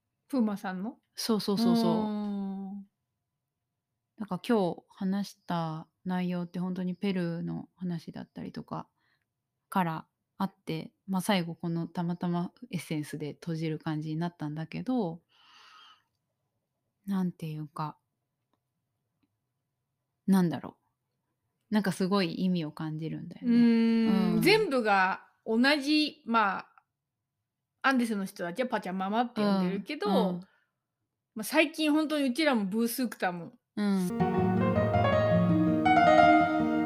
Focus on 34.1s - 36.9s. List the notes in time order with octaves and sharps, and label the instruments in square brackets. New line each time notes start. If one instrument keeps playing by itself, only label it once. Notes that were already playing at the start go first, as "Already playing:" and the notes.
Already playing: [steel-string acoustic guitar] A#3
[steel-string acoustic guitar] F#3 [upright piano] F#4
[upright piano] F#4
[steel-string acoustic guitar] A2
[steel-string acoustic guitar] A#3 [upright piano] C5
[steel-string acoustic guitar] A2 [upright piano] D#5
[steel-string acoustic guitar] A2 [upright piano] F5
[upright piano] C#5
[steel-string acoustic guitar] A2 [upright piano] D#5
[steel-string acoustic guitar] F3
D#4
A#3
[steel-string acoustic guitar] D#4 [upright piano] F#5
[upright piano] F5
[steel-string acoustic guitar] D#4 [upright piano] D#5
[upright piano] F5
[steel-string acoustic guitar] D#4
D#4
A#3